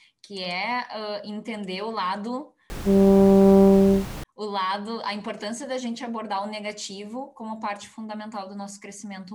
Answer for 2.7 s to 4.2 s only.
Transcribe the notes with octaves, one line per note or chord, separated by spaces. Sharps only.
G3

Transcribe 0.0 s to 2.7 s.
que é uh, entender o lado